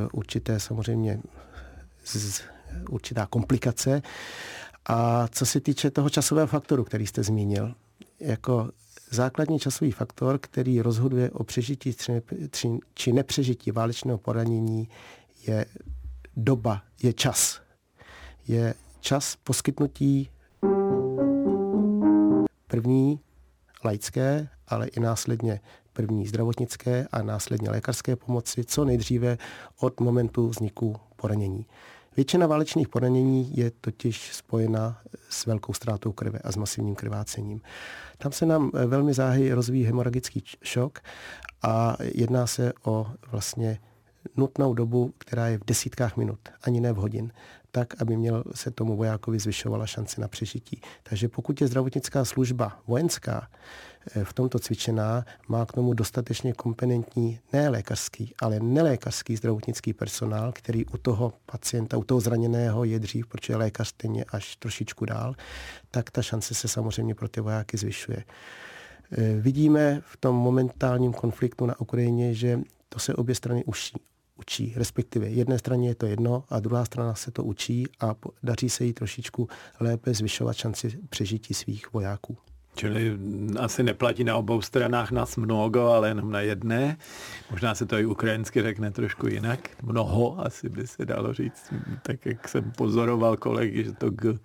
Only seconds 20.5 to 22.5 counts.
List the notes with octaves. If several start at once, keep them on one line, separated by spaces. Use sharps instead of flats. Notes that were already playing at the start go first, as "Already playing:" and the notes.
G3
C3
C#4
G3
G#3
D#4
C3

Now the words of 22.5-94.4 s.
první laické, ale i následně první zdravotnické a následně lékařské pomoci co nejdříve od momentu vzniku poranění. Většina válečných poranění je totiž spojena s velkou ztrátou krve a s masivním krvácením. Tam se nám velmi záhy rozvíjí hemoragický šok a jedná se o vlastně nutnou dobu, která je v desítkách minut, ani ne v hodin, tak, aby měl se tomu vojákovi zvyšovala šance na přežití. Takže pokud je zdravotnická služba vojenská eh, v tomto cvičená, má k tomu dostatečně kompetentní ne lékařský, ale nelékařský zdravotnický personál, který u toho pacienta, u toho zraněného je dřív, protože lékař stejně až trošičku dál, tak ta šance se samozřejmě pro ty vojáky zvyšuje. Eh, vidíme v tom momentálním konfliktu na Ukrajině, že to se obě strany uší učí, respektive jedné straně je to jedno a druhá strana se to učí a daří se jí trošičku lépe zvyšovat šanci přežití svých vojáků. Čili asi neplatí na obou stranách nás mnoho, ale jenom na jedné. Možná se to i ukrajinsky řekne trošku jinak. Mnoho asi by se dalo říct, tak jak jsem pozoroval kolegy, že to